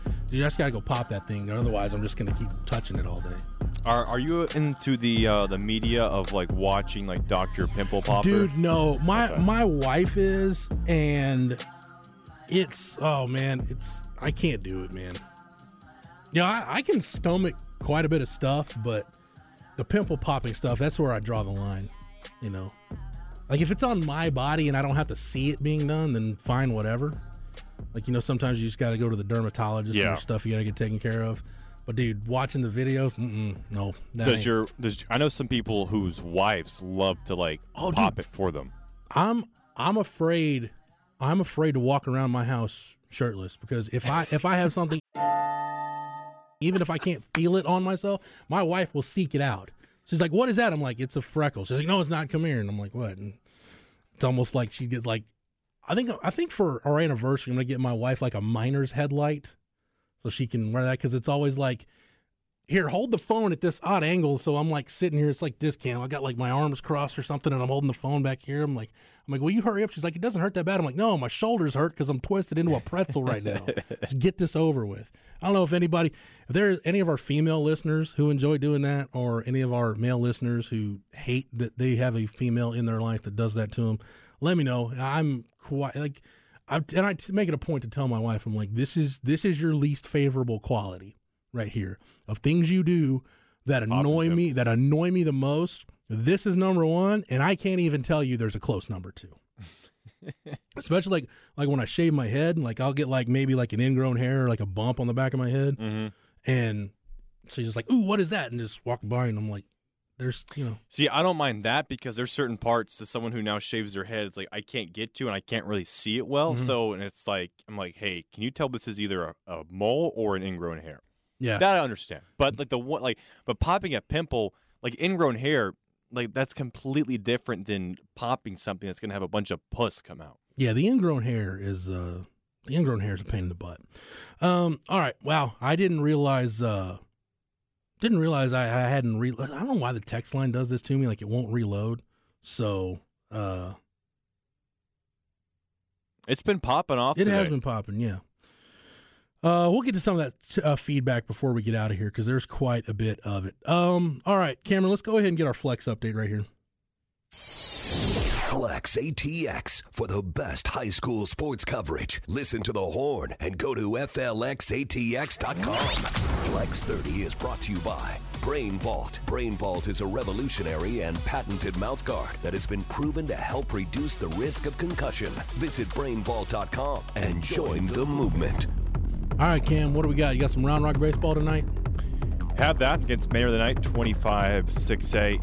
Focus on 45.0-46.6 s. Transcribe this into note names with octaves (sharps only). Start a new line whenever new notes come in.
D3 C4 D#5 F5 A5